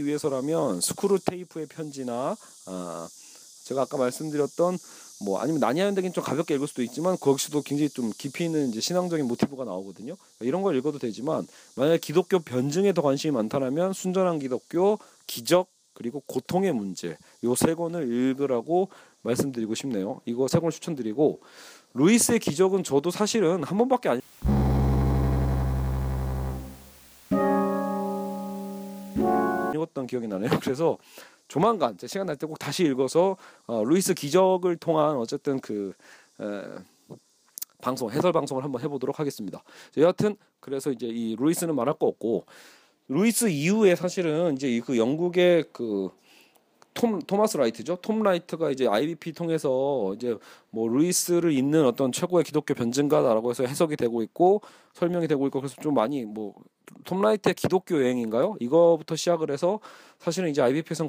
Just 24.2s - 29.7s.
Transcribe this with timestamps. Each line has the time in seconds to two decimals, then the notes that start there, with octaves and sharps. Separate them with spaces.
24.44 C2 G#3
27.31 G3 C#4 D#5
29.16 A3 C#4 F4 F#4